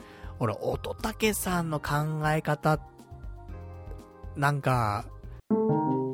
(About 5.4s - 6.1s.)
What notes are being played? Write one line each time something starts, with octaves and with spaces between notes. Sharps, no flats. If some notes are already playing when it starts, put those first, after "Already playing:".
A3
D#3
C3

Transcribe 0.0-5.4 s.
俺、乙武さんの考え方っなんか、